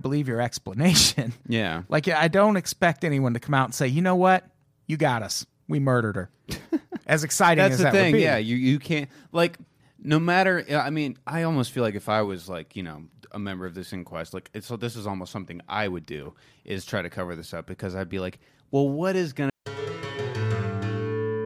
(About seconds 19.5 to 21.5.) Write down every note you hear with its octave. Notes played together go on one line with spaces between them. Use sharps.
C#3
D3
E3
C#3
B2
A2
G2
A2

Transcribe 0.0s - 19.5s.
believe your explanation. Yeah. Like I don't expect anyone to come out and say, "You know what? You got us. We murdered her." as exciting That's as the that thing. would be. Yeah, you you can't like no matter. I mean, I almost feel like if I was like you know a member of this inquest, like it's so this is almost something I would do is try to cover this up because I'd be like, well, what is going